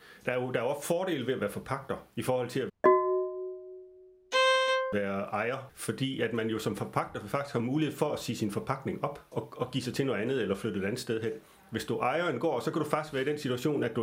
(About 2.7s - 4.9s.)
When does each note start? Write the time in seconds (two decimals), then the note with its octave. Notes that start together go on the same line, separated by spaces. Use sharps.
2.84 F#4 D#5
4.32 C5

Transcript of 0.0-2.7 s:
der er jo, der er jo fordele ved at være forpagter i forhold til at